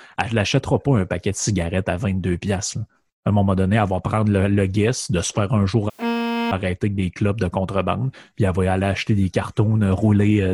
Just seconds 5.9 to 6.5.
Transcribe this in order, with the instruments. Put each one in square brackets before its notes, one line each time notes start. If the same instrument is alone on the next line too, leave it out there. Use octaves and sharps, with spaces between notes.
[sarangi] A#3